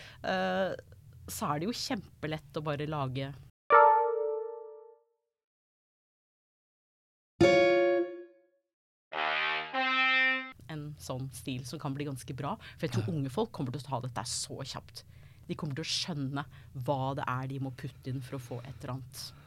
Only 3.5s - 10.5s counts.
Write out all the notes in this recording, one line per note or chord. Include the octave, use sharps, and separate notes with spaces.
A4 A#4 D5
F4 C#5
D#2
C4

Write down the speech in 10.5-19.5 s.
en sånn stil som kan bli ganske bra. For jeg tror unge folk kommer til å ta dette så kjapt. De kommer til å skjønne hva det er de må putte inn for å få et eller annet.